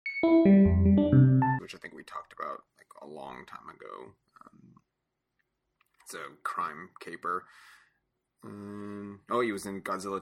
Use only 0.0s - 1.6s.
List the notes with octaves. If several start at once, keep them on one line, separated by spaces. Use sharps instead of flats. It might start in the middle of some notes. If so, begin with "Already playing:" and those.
C#7
E4
G3
F2
G3
D4
C3
A5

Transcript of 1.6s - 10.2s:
which I think we talked about like a long time ago. Um, it's a crime caper. Um, oh, he was in Godzilla